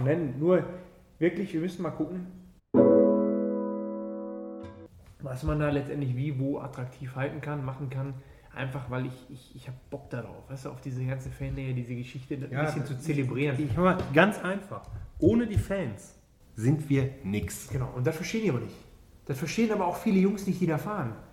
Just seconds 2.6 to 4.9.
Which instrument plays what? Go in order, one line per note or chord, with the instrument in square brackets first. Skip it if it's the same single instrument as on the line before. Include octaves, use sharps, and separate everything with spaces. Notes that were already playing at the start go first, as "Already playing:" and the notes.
[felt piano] G#3 B3 E4 B4 C#5